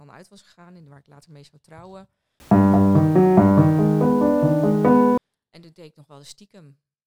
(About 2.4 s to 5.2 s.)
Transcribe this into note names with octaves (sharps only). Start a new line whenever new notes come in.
G2
G2
D#3
F#3
G2
D#3
G#3
B3
D4
D#3
G#3
B3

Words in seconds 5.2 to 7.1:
En toen deed ik nog wel een stiekem